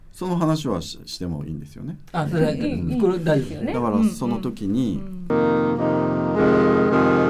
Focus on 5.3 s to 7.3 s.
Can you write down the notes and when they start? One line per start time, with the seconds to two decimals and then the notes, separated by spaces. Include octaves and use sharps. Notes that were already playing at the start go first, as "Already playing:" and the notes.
Already playing: F2 C3 D#3 A#3 D#4
5.77 F2 C3 D#3 A#3 D#4
6.34 F2 C3 D#3 G#3
6.90 F2 C3 D#3 G#3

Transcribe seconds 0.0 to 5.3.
その話はししてもいいんですよね。あそれはいいいいいこれ大丈夫。よねだからその時に、うん。